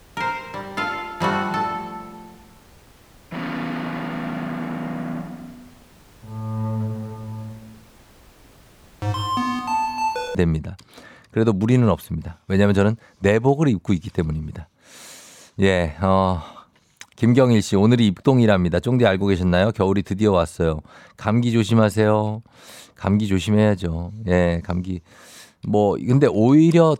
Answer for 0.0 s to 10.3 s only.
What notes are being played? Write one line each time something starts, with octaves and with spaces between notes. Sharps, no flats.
A#4 C5
G3
F4 A4 F5
F3 G3 A3 F#4
A4
E3 F#3 B3 C#4
A2
A2
G#2
C6
B3
A5
A5
B4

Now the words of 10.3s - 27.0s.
됩니다. 그래도 무리는 없습니다. 왜냐하면 저는 내복을 입고 있기 때문입니다. 예, 어, 김경일 씨, 오늘이 입동이랍니다. 쫑디 알고 계셨나요? 겨울이 드디어 왔어요. 감기 조심하세요. 감기 조심해야죠. 예, 감기. 뭐, 근데 오히려